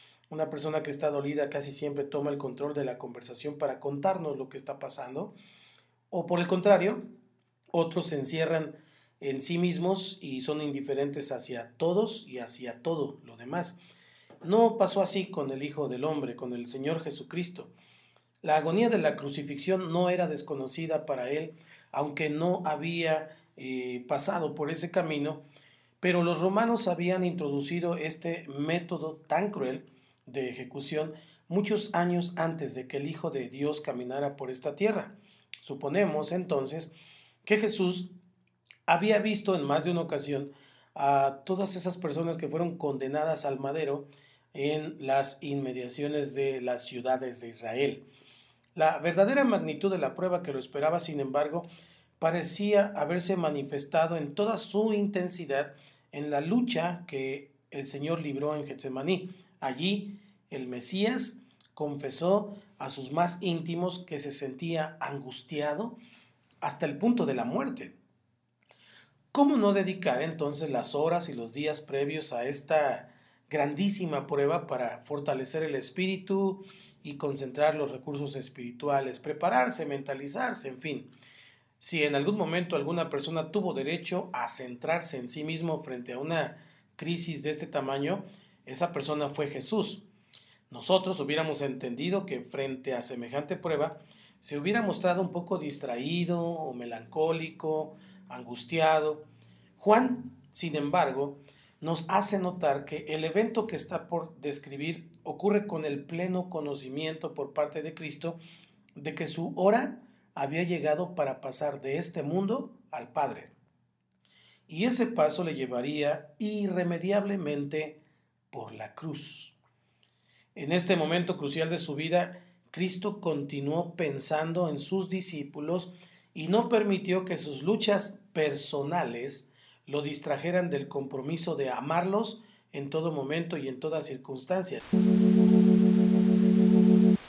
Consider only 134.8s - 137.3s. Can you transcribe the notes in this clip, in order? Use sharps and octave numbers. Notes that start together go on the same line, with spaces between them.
F#3 A3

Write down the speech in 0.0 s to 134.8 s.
Una persona que está dolida casi siempre toma el control de la conversación para contarnos lo que está pasando. O por el contrario, otros se encierran en sí mismos y son indiferentes hacia todos y hacia todo lo demás. No pasó así con el Hijo del Hombre, con el Señor Jesucristo. La agonía de la crucifixión no era desconocida para él, aunque no había eh, pasado por ese camino, pero los romanos habían introducido este método tan cruel de ejecución muchos años antes de que el Hijo de Dios caminara por esta tierra. Suponemos entonces que Jesús había visto en más de una ocasión a todas esas personas que fueron condenadas al madero en las inmediaciones de las ciudades de Israel. La verdadera magnitud de la prueba que lo esperaba, sin embargo, parecía haberse manifestado en toda su intensidad en la lucha que el Señor libró en Getsemaní. Allí el Mesías confesó a sus más íntimos que se sentía angustiado hasta el punto de la muerte. ¿Cómo no dedicar entonces las horas y los días previos a esta grandísima prueba para fortalecer el espíritu y concentrar los recursos espirituales, prepararse, mentalizarse, en fin? Si en algún momento alguna persona tuvo derecho a centrarse en sí mismo frente a una crisis de este tamaño, esa persona fue Jesús. Nosotros hubiéramos entendido que frente a semejante prueba se hubiera mostrado un poco distraído o melancólico, angustiado. Juan, sin embargo, nos hace notar que el evento que está por describir ocurre con el pleno conocimiento por parte de Cristo de que su hora había llegado para pasar de este mundo al Padre. Y ese paso le llevaría irremediablemente por la cruz. En este momento crucial de su vida, Cristo continuó pensando en sus discípulos y no permitió que sus luchas personales lo distrajeran del compromiso de amarlos en todo momento y en toda circunstancia.